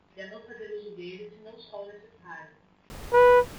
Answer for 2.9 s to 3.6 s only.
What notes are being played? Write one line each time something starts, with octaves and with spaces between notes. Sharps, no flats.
B4